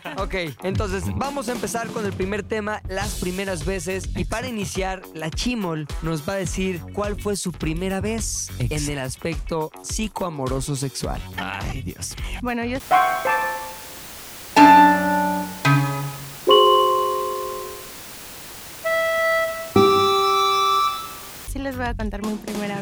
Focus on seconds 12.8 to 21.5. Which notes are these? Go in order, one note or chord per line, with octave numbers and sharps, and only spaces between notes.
E5 F#5 G5 C6 C#6
C5 A5 D6
F#2 D4 A5
C#3
F#4 G#4 C5 C6 C#6 F#7
E5
G4 D6 E6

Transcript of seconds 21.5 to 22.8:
sí les voy a contar mi primera